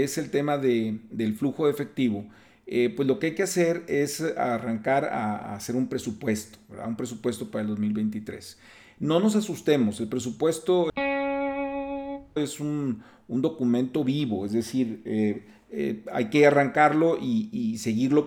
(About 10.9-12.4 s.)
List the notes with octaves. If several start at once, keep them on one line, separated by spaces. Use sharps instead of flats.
C#4